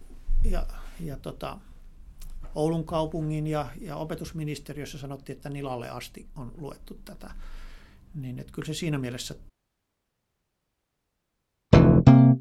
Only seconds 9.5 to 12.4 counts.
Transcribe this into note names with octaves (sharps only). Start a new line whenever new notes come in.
F1 D2 E3
C3 A#3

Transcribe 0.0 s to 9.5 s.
ja, ja tota, Oulun kaupungin ja, ja opetusministeriössä sanottiin, että Nilalle asti on luettu tätä. Niin että kyllä se siinä mielessä